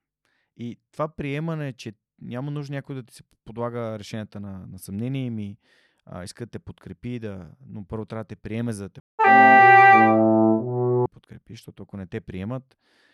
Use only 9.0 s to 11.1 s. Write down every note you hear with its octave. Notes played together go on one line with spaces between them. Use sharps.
A4
A2 C3 G4
B2
A2
B2